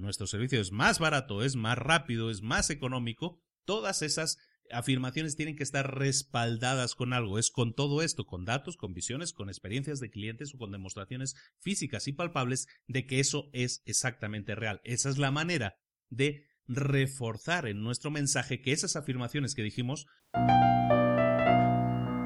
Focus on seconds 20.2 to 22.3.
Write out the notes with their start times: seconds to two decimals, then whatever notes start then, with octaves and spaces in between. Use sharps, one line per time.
20.34 B1 B2 F5
20.49 G5
20.62 F5
20.90 B1 B2 D5
21.18 E5
21.39 E5
21.46 B1 B2 F5
22.06 B2